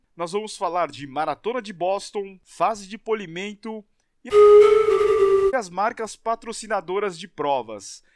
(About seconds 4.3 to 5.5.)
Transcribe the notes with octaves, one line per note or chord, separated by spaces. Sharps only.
G#4
A4
G4
G#4
G4
G4
G4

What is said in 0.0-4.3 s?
nós vamos falar de Maratona de Boston, fase de polimento e